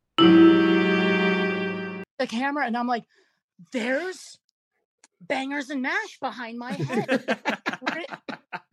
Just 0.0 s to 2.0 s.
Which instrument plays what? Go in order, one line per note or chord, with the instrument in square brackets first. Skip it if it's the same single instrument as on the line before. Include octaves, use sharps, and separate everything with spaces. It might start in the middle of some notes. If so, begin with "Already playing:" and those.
[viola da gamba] G#2 F#3 G4 [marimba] E4